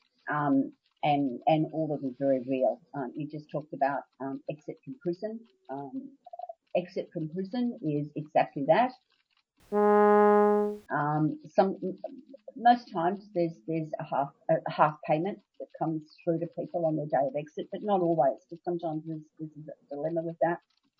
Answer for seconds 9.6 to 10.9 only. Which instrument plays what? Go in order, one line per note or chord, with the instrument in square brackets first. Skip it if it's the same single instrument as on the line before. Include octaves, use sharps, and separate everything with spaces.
[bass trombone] G#3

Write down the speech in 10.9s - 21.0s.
Some most times there's there's a half a half payment that comes through to people on their day of exit, but not always. Because sometimes there's, there's a dilemma with that.